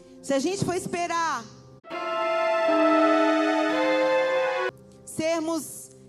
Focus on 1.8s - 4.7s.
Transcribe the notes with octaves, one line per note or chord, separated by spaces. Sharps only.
F4 E5 A5
D#4 G#4 D#5 F#5 A5
C5 A5
F#4 B4 G#5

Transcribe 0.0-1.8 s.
se a gente for esperar